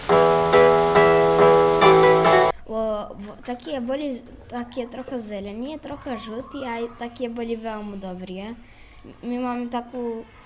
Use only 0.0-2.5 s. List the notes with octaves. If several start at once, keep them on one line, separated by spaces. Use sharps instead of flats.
E2 E3
E2 E3 B4
E2 E3 E5
E2 E3
A1 A2 E3 D5
B4
A2 E3 A4
F#4